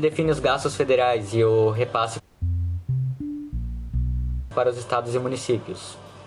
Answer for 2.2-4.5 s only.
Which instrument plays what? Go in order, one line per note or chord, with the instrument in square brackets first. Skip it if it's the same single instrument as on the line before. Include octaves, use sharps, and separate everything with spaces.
[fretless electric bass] F2
C3
D4
A#1
B1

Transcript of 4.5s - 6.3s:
para os estados e municípios,